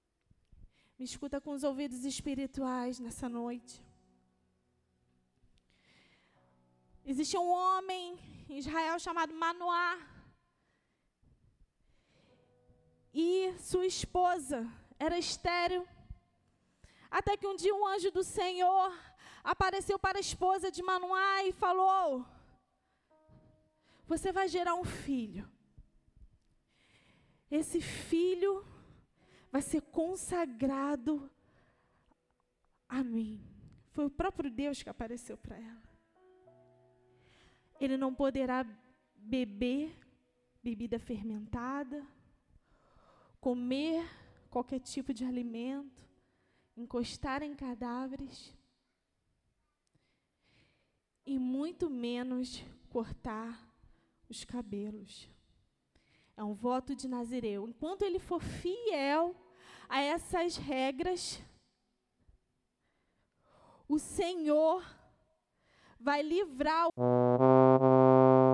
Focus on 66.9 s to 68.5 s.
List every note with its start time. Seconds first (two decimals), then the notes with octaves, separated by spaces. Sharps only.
66.99 B2
67.39 C3
67.80 C3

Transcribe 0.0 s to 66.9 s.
Me escuta com os ouvidos espirituais nessa noite. Existia um homem em Israel chamado Manoá. E sua esposa era estéril. Até que um dia um anjo do Senhor apareceu para a esposa de Manoá e falou: Você vai gerar um filho. Esse filho vai ser consagrado a mim. Foi o próprio Deus que apareceu para ela. Ele não poderá beber bebida fermentada, comer qualquer tipo de alimento, encostar em cadáveres e muito menos cortar os cabelos. É um voto de Nazireu. Enquanto ele for fiel a essas regras, o Senhor vai livrar